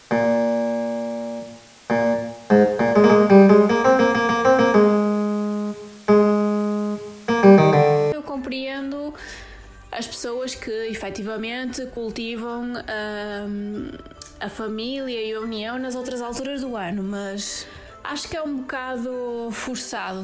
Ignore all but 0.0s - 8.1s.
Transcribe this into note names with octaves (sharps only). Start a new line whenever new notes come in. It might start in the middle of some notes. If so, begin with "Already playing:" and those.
A#2
A#2
G#2
A#2
G#3
A#3
G#3
G3
G#3
A#3
C4
A#3
A#3
A#3
C4
A#3
G#3
G#3
A#3
G3
D#3
D3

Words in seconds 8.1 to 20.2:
eu compreendo as pessoas que efetivamente cultivam hum, a família e a união nas outras alturas do ano, mas acho que é um bocado forçado,